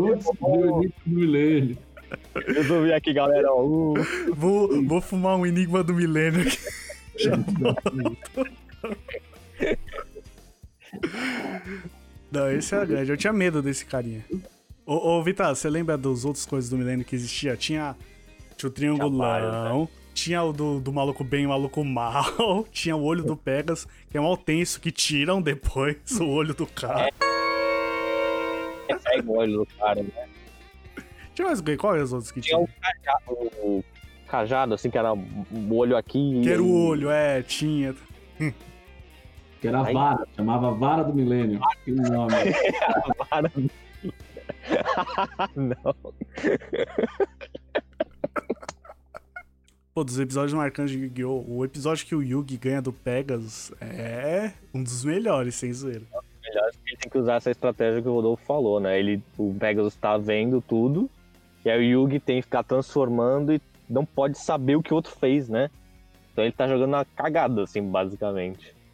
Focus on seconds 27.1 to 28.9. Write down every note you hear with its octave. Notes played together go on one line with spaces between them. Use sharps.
E4 A#4 C5 C#5 C#7